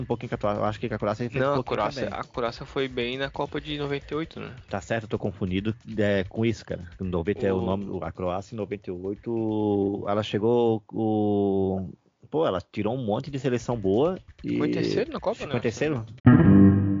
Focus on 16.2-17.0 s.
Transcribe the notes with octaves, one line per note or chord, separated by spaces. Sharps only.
B2
D3
E3
G2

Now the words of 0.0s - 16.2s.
pouquinho com a Croácia. Acho que a Croácia fez um Não, a pouquinho Croácia, também. a Croácia foi bem na Copa de 98, né? Tá certo, eu tô confundido é, com isso, cara. Em 90 é o O- nome, a Croácia em 98, ela chegou o Pô, ela tirou um monte de seleção boa e Ficou em terceiro na Copa, Ficou né? em terceiro?